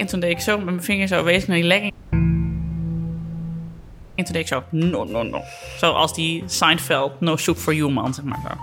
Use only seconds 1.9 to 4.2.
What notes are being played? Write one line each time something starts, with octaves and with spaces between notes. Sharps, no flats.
C#2 A2 E3